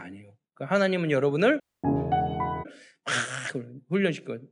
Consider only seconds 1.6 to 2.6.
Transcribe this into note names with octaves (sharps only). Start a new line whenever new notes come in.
E1 E2 C#3 E3 G#3 G#5
F#5
B5